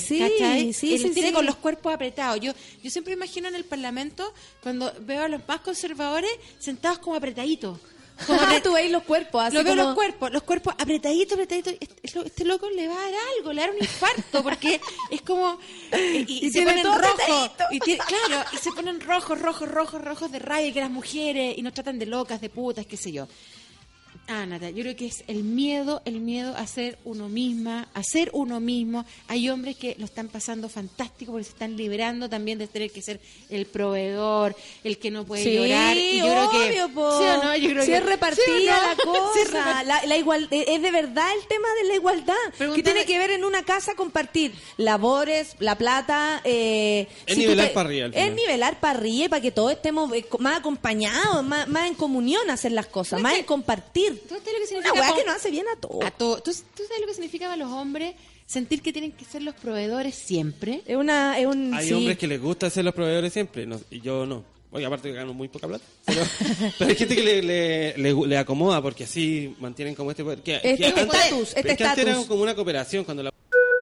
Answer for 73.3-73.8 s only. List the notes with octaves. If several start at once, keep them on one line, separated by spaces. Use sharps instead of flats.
B4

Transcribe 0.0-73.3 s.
sí, ¿cachai? sí, Y los sí, tiene sí. con los cuerpos apretados. Yo, yo siempre imagino en el Parlamento, cuando veo a los más conservadores sentados como apretaditos. Como apre- Tú veis los cuerpos, así lo veo como... los cuerpos, los cuerpos apretaditos, apretaditos. Este, loco le va a dar algo, le va a dar un infarto, porque es como. Y, Y se tiene ponen rojos. Y tiene- claro, y se ponen rojos, rojos, rojos, rojos de rabia, que las mujeres, y nos tratan de locas, de putas, qué sé yo. Ah, Natalia, yo creo que es el miedo, el miedo a ser uno misma, a ser uno mismo. Hay hombres que lo están pasando fantástico porque se están liberando también de tener que ser el proveedor, el que no puede Sí, llorar. Y yo creo que, obvio, po. ¿sí o no? Yo creo Si que- es repartida ¿sí o no? la Sí, es cosa, la, la igual, eh, es de verdad el tema de la igualdad. que tiene que ver en una casa compartir labores, la plata. Eh, Es tú nivelar pa' arriba, al Es nivelar para arriba para que todos estemos eh, más acompañados, más, más en comunión a hacer las cosas, más en compartir. ¿Tú sabes lo que Una significa weá con- que nos hace bien a todos. a todo? ¿Tú, tú sabes lo que significa para los hombres sentir que tienen que ser los proveedores siempre? Es una, es un, Hay sí. hombres que les gusta ser los proveedores siempre, no, y yo no. Oye, aparte que gano muy poca plata. Pero, pero hay gente que le, le, le- le acomoda porque así mantienen como este poder. Que, Este que antes- estatus, este es que antes era como una cooperación, cuando la